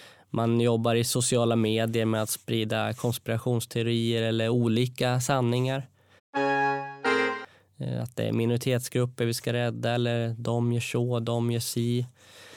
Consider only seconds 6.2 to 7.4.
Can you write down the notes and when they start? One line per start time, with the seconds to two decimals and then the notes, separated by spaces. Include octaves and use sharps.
6.34 C#3 C#4 G#5
7.05 A2 C4 G#4 A#4 C5 G5